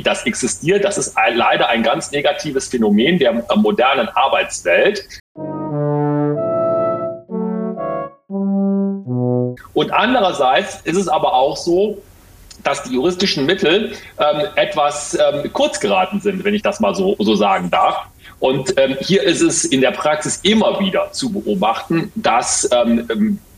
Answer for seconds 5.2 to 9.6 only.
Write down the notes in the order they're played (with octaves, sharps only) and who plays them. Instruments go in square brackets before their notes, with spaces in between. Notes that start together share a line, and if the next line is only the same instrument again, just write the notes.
[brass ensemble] G1 D#4
D3
B1 A2 D3 F3 E5
F#3 A3
D2 E3 G3 C#5 E5 F5
[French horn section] G3
B2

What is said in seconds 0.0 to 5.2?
Das existiert, das ist leider ein ganz negatives Phänomen der äh, modernen Arbeitswelt.